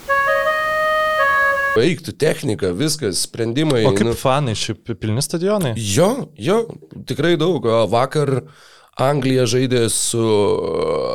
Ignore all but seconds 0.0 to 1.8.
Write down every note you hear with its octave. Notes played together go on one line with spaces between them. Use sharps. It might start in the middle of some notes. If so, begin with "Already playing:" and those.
C#5
D#5
D#5
C#5
C#5